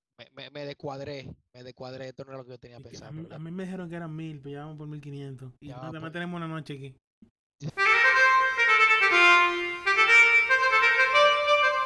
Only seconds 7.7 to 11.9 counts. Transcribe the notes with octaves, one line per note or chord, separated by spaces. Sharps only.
G4
A4
A#4
C5
C5
A#4
A4
A4
A4
G4
F4
G4
A4
A#4
C5
C5
A4
A#4
C5
D5
D5
C5